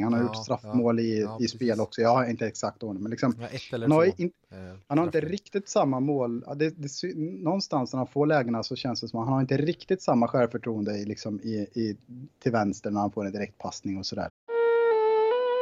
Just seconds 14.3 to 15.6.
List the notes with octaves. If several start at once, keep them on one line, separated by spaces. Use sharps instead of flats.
A#4
A4
B4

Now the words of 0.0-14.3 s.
Han har Ja, gjort straffmål i, ja, i spel också. Jag har inte exakt ordning, men liksom, Ja, han, har in, eh, han har inte riktigt samma mål. Ja, Det, det, någonstans när han får lägena så känns det som att han har inte riktigt samma självförtroende i, liksom, i, i, till vänster när han får en direktpassning och sådär.